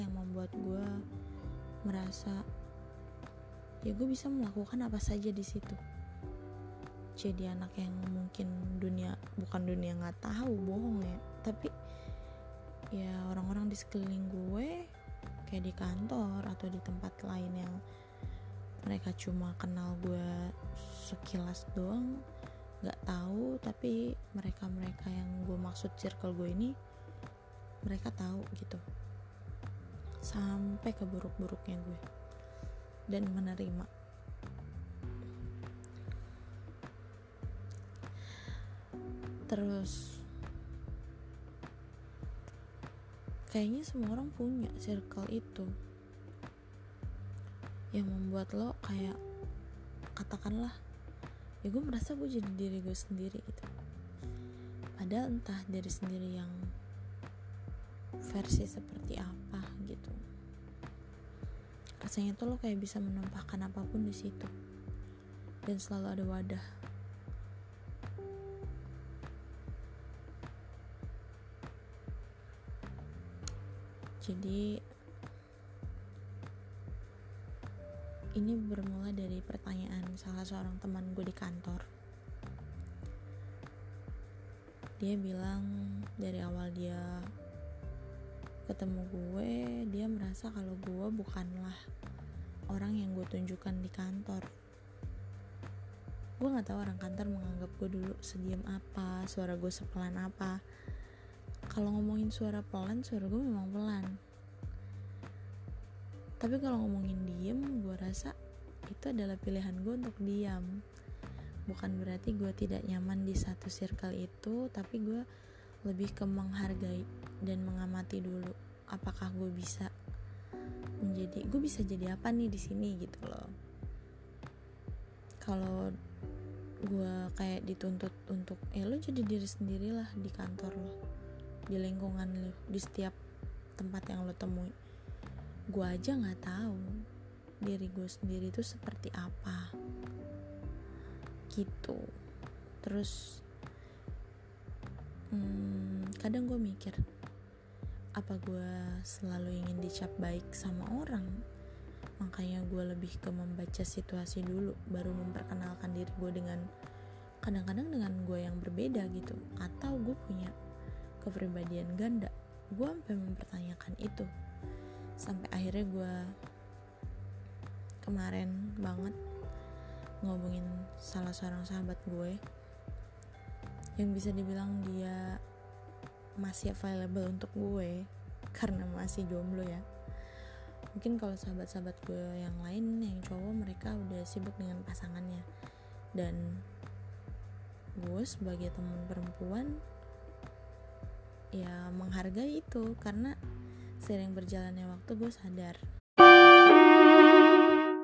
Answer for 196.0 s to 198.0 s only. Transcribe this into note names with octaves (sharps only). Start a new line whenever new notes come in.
F4 D5 F#5 G5 D6
D#4 F#4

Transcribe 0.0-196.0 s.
yang membuat gue merasa ya gue bisa melakukan apa saja di situ. Jadi anak yang mungkin dunia bukan dunia nggak tahu bohong ya. Tapi ya orang-orang di sekeliling gue kayak di kantor atau di tempat lain yang mereka cuma kenal gue sekilas doang nggak tahu tapi mereka mereka yang gue maksud circle gue ini mereka tahu gitu. Sampai ke buruk-buruknya gue. Dan menerima. Terus kayaknya semua orang punya circle itu. Yang membuat lo kayak katakanlah ya gue merasa gue jadi diri gue sendiri gitu. Padahal entah diri sendiri yang versi seperti apa gitu. Rasanya tuh lo kayak bisa menumpahkan apa pun di situ. Dan selalu ada wadah. Jadi ini bermula dari pertanyaan salah seorang teman gue di kantor. Dia bilang dari awal dia ketemu gue dia merasa kalau gue bukanlah orang yang gue tunjukkan di kantor. Gue nggak tahu orang kantor menganggap gue dulu sediam apa suara gue sepelan apa. Kalau ngomongin suara pelan suara gue memang pelan tapi kalau ngomongin diem gue rasa itu adalah pilihan gue untuk diam. Bukan berarti gue tidak nyaman di satu circle itu tapi gue lebih ke menghargai dan mengamati dulu apakah gue bisa menjadi gue bisa jadi apa nih di sini gitu loh. Kalau gue kayak dituntut untuk eh lo jadi diri sendirilah di kantor lo di lingkungan lo di setiap tempat yang lo temui gue aja nggak tahu diri gue sendiri itu seperti apa. Gitu. Terus hmm, kadang gue mikir apa gue selalu ingin dicap baik sama orang? Makanya gue lebih ke membaca situasi dulu baru memperkenalkan diri gue dengan kadang-kadang dengan gue yang berbeda gitu. Atau gue punya kepribadian ganda. Gue sampai mempertanyakan itu sampai akhirnya gue kemarin banget ngomongin salah seorang sahabat gue yang bisa dibilang dia masih available untuk gue karena masih jomblo ya. Mungkin kalau sahabat-sahabat gue yang lain yang cowok mereka udah sibuk dengan pasangannya. Dan gue sebagai teman perempuan ya menghargai itu karena sering berjalannya waktu gue sadar